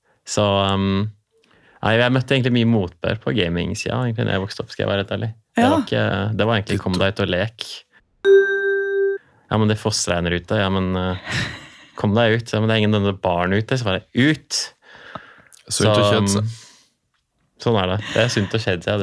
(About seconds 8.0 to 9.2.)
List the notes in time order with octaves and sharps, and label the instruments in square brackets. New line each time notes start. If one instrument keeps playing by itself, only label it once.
[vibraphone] G4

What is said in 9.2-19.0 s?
Ja, men det fossregner ute. Ja, men eh, kom deg ut. Ja, men det er ingen denne barn ute. Så var det ut! Sunt og kjede seg. Sånn er det. Det er sunt og kjede seg.